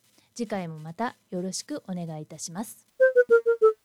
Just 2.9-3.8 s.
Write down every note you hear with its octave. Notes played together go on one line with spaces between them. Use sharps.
C5
B4
A#4
A#4
A4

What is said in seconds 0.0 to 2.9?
次回もまたよろしくお願いいたします。